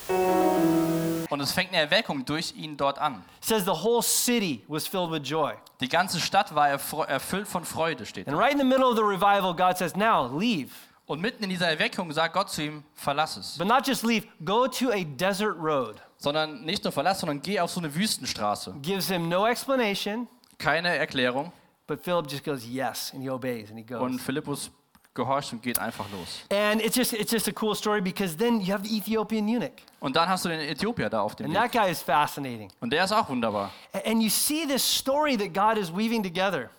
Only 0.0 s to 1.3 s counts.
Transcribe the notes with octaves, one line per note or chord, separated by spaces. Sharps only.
F#3 F#4
F#3 E4
F#4
D#4
E3 E4
E4
E3
E3